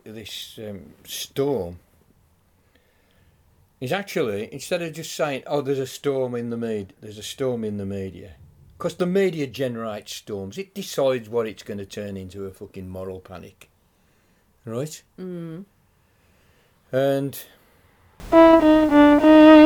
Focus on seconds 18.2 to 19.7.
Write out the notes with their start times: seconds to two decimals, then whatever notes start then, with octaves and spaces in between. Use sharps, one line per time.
18.33 E4
18.62 D#4
18.92 D4
19.21 D#4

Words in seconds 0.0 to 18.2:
this um, storm, is actually instead of just saying, "Oh, there's a storm in the med, there's a storm in the media," because the media generates storms. It decides what it's going to turn into a fucking moral panic, right? Mm. And